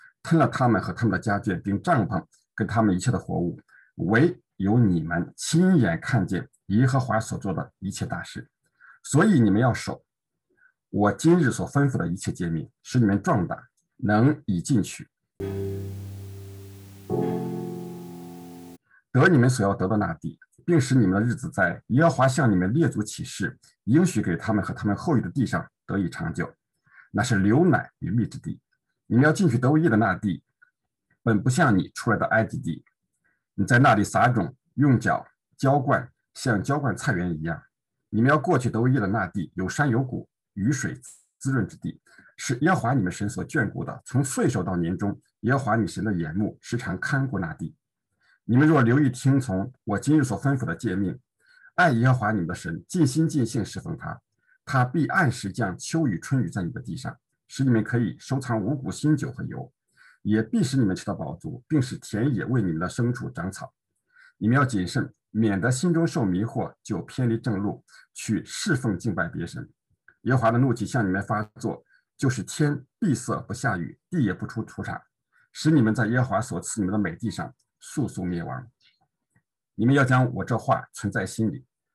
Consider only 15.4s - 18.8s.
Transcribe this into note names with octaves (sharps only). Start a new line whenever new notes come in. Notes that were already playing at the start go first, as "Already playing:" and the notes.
Already playing: G2 E3 G3 G4
C3 F3 A3 F#4 G#4